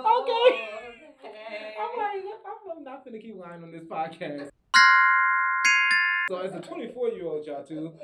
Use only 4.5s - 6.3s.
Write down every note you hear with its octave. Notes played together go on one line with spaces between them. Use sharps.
C6 F6 F#6 G#6 A#6 C7
G#6 C7 C#7 D#7 F7
A6